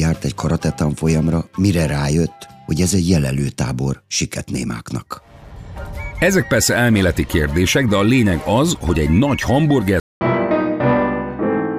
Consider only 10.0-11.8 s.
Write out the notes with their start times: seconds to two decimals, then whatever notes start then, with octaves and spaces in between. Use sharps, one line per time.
10.21 B1 A#2 G3 E4
10.51 D#4
10.80 C#2 B2 G3 B3 D4
11.39 G#2 E3 A3 C4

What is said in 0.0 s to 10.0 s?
járt egy karate tanfolyamra, mire rájött, hogy ez egy jelelőtábor siketnémáknak. Ezek persze elméleti kérdések, de a lényeg az, hogy egy nagy hamburger